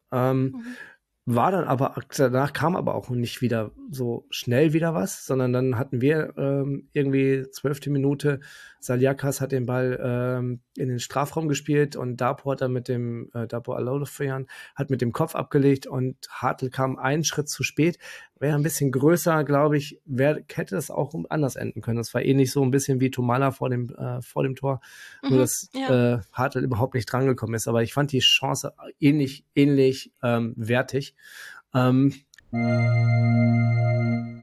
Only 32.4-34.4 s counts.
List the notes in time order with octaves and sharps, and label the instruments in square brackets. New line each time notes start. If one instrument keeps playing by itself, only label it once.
[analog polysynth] A#2 D#5 F5 C7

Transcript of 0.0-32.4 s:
Ähm, mhm. war dann aber, danach kam aber auch nicht wieder so schnell wieder was, sondern dann hatten wir ähm, irgendwie zwölfte Minute, Saliakas hat den Ball ähm, in den Strafraum gespielt und Dapo hat dann mit dem, äh, Dapo Alolofian hat mit dem Kopf abgelegt und Hartl kam einen Schritt zu spät, wäre ein bisschen größer, glaube ich, wär, hätte es auch anders enden können. Das war ähnlich so ein bisschen wie Tomala vor dem, äh, vor dem Tor, mhm, nur dass ja. äh, Hartl überhaupt nicht drangekommen ist, aber ich fand die Chance ähnlich, ähnlich ähm, wertig ähm,